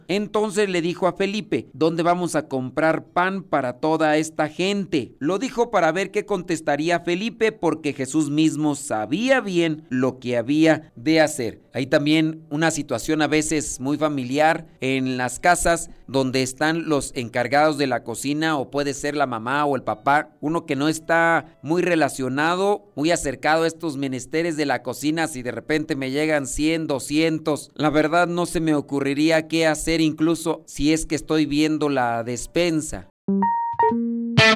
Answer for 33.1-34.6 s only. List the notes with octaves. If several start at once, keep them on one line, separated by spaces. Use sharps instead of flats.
G3
A#5
A4 A#5
A#3
A3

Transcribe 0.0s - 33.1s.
Entonces le dijo a Felipe, ¿dónde vamos a comprar pan para toda esta gente? Lo dijo para ver qué contestaría Felipe, porque Jesús mismo sabía bien lo que había de hacer. Hay también una situación a veces muy familiar en las casas donde están los encargados de la cocina o puede ser la mamá o el papá, uno que no está muy relacionado, muy acercado estos menesteres de la cocina si de repente me llegan 100, 200. La verdad no se me ocurriría qué hacer incluso si es que estoy viendo la despensa.